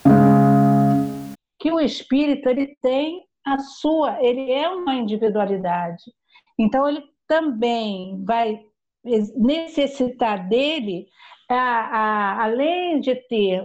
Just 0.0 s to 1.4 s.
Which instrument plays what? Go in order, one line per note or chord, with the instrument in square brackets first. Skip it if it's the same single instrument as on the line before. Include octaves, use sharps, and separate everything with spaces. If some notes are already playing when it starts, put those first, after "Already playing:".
[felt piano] C#3 G#3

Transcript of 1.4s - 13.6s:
que o espírito ele tem a sua, ele é uma individualidade. Então ele também vai necessitar dele, a, a, além de ter